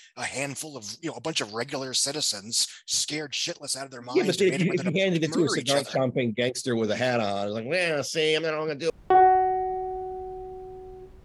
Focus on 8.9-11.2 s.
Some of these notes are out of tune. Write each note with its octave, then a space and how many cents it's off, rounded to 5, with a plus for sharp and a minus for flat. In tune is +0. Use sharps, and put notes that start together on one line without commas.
F#4 +15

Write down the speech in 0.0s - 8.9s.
a handful of you know a bunch of regular citizens scared shitless out of their minds? Yeah, but if you, whether if you handed it to a cigar other? chomping gangster with a hat on, it's like, well, see, I'm not going to do